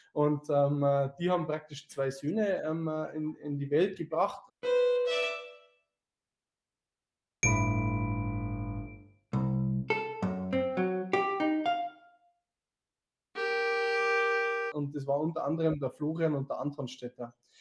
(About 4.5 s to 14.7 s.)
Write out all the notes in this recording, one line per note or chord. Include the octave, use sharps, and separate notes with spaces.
B4 C5
D5 E5
G1 A2 B5 D7
C2
A4
F#2
C4
F#3
G4
D#4
F5
G4 A#4